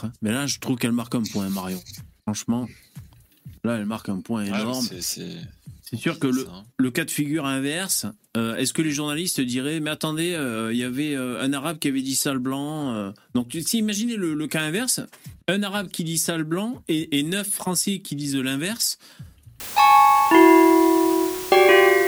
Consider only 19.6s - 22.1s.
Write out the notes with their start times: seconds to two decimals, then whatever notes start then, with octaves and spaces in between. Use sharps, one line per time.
19.77 G#5 A5 C#6
20.31 E4 F#4
21.52 F#4 G4 D5 G5
21.69 F4 G4